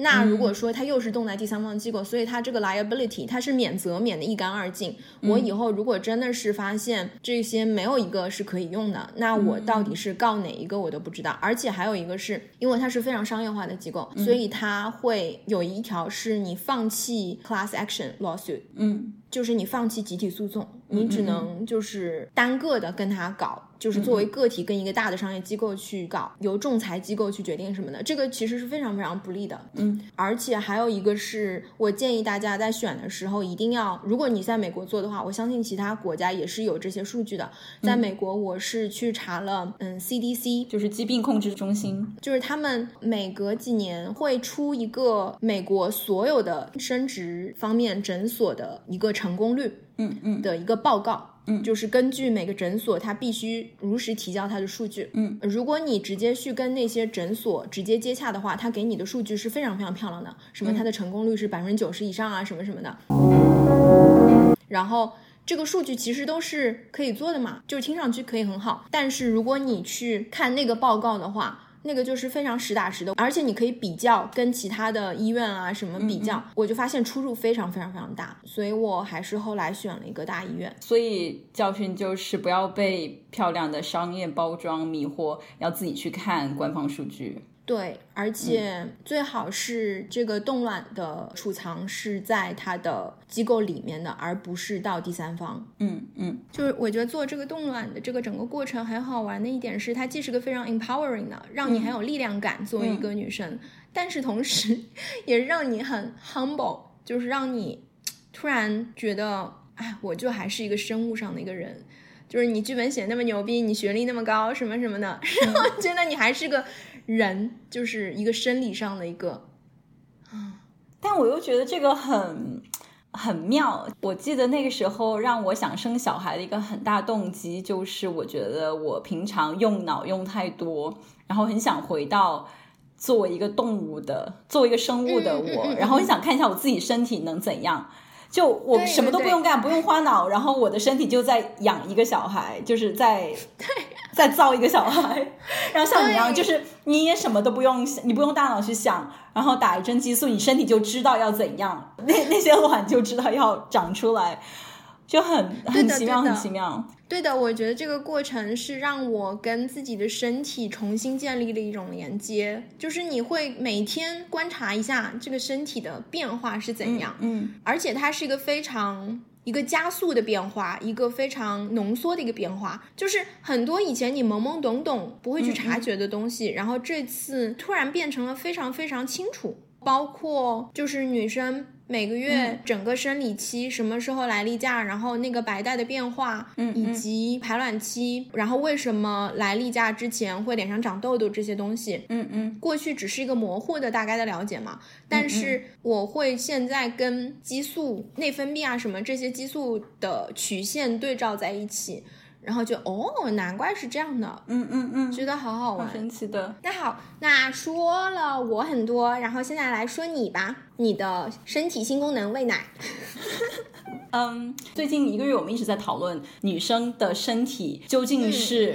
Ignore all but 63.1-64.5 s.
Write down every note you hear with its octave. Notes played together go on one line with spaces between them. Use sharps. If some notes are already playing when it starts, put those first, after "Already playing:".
Already playing: C#2
F#3
D#3
D#3
C#4
F#3
D#3
A#3
F3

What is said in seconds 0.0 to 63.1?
那如果说它又是冻在第三方机构，所以它这个 liability 它是免责免的一干二净。我以后如果真的是发现这些没有一个是可以用的，那我到底是告哪一个我都不知道。而且还有一个是因为它是非常商业化的机构，所以它会有一条是你放弃 class action lawsuit。嗯就是你放弃集体诉讼，你只能就是单个的跟他搞，就是作为个体跟一个大的商业机构去搞，由仲裁机构去决定什么的，这个其实是非常非常不利的。嗯，而且还有一个是我建议大家在选的时候一定要，如果你在美国做的话，我相信其他国家也是有这些数据的。在美国，我是去查了，嗯，CDC 就是疾病控制中心。就是他们每隔几年会出一个美国所有的生殖方面诊所的一个成功率，嗯嗯的一个报告。嗯，就是根据每个诊所，它必须如实提交它的数据。嗯，如果你直接去跟那些诊所直接接洽的话，它给你的数据是非常非常漂亮的，什么它的成功率是百分之九十以上啊，什么什么的。